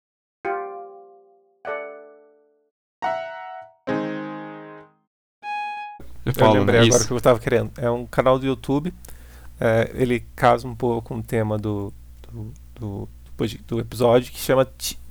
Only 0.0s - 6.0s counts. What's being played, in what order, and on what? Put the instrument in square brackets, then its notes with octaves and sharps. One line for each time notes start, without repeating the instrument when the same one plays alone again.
[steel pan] F4 G4
A4 D5 E5 F#5
[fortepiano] E5 F#5 A#5
D#3 G#3 C4
[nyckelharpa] G#5